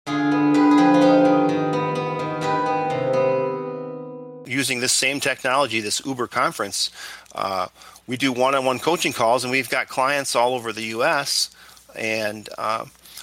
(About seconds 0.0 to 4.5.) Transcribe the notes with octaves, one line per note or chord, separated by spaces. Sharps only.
D3 F4 G#4
B3
D3 G4 B4
G#4
F3 G4 B4
F4
B3 D#4 G4
D#3
D#3
B3
B3
D#3
D#3 G4 B4
B3
C3
B3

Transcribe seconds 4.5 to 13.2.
using this same technology, this Uber conference. Uh, we do one on one coaching calls, and we've got clients all over the U.S. And uh,